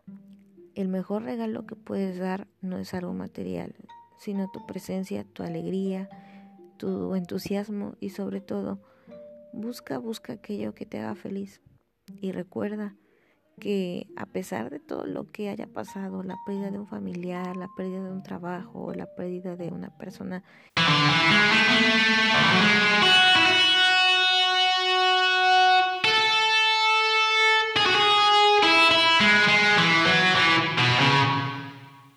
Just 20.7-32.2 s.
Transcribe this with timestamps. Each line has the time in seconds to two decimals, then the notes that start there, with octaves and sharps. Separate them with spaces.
20.78 E3
20.88 D3
21.10 E3
21.31 G#3
21.52 A3
21.68 B3
21.74 A3
22.34 D3
22.43 E3
22.51 F#3
22.60 G#3
23.03 F#4
23.37 E4
23.46 F#4
26.05 A4
27.76 G#4
27.86 F#4
27.95 G#4
28.63 E4
28.91 E4
29.20 G#3
29.49 G#3
29.78 E3
30.06 F#3
30.35 E3
30.78 B2
30.99 C#3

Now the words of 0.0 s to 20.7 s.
El mejor regalo que puedes dar no es algo material, sino tu presencia, tu alegría, tu entusiasmo y sobre todo busca, busca aquello que te haga feliz. Y recuerda que a pesar de todo lo que haya pasado, la pérdida de un familiar, la pérdida de un trabajo, la pérdida de una persona